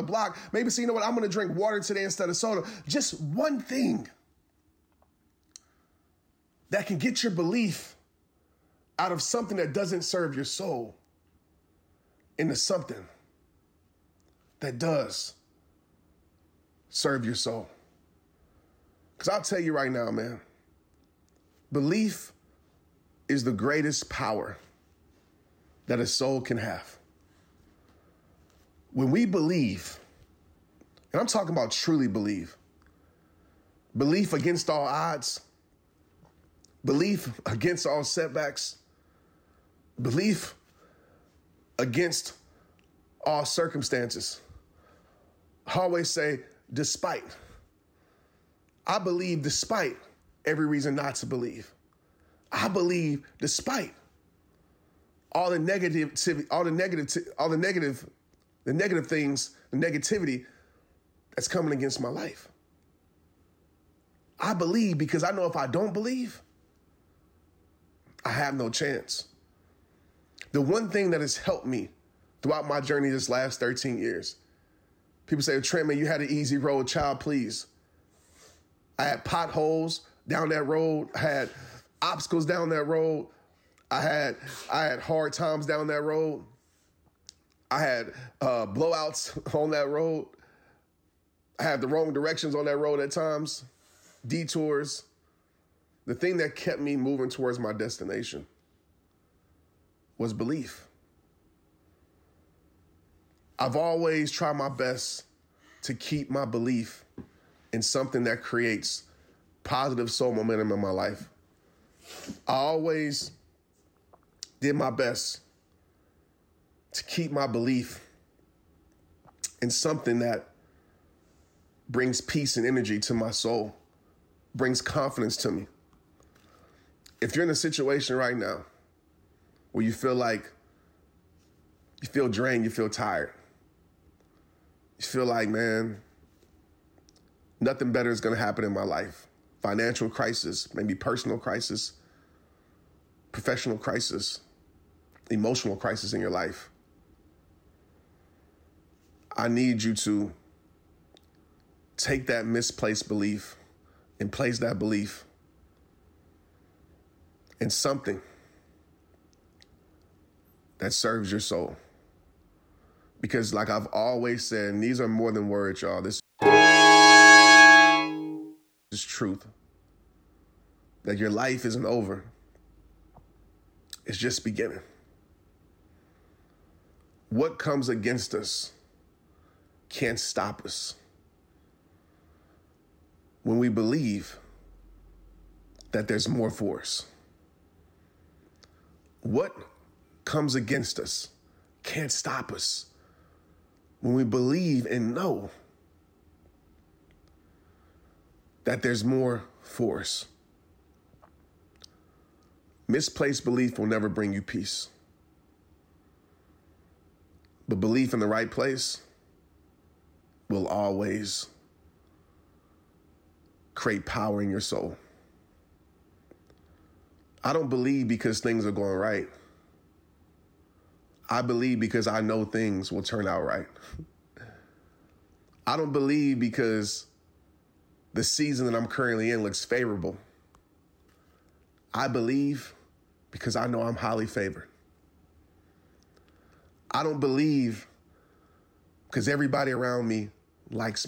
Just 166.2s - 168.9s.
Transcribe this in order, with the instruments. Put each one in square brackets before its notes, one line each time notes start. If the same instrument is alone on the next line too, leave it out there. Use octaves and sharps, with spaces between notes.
[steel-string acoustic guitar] D#3 G#4 [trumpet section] E4 C#5 G#5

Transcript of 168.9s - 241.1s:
is truth. That your life isn't over, it's just beginning. What comes against us can't stop us. When we believe that there's more for us, what comes against us can't stop us. When we believe and know that there's more for us. Misplaced belief will never bring you peace. But belief in the right place will always create power in your soul. I don't believe because things are going right. I believe because I know things will turn out right. I don't believe because the season that I'm currently in looks favorable. I believe because I know I'm highly favored. I don't believe because everybody around me likes